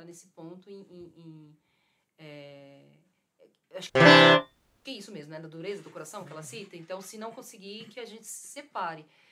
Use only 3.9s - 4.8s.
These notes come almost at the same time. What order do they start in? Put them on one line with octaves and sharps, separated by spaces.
C3 E3 D4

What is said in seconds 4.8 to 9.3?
que é isso mesmo, né? Da dureza do coração que ela cita. Então, se não conseguir, que a gente se separe.